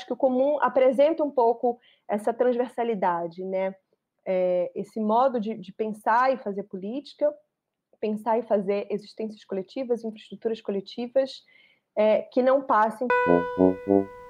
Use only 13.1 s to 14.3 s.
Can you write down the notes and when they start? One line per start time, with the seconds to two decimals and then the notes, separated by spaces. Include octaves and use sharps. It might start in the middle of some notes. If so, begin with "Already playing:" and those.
Already playing: B4
13.27 F2
13.59 F#2
13.88 G2